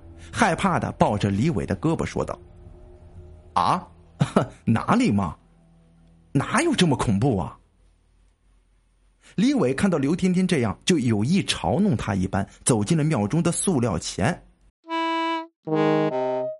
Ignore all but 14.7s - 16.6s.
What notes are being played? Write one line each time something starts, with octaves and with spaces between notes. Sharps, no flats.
E4
D#3 G#3
C3 D#5